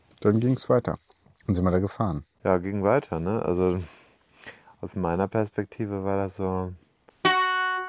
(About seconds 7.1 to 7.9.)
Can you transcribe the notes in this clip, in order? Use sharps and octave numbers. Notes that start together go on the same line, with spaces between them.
F#4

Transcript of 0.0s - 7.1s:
Dann ging es weiter. Und sind wir da gefahren. Ja, ging weiter, ne? Also aus meiner Perspektive war das so.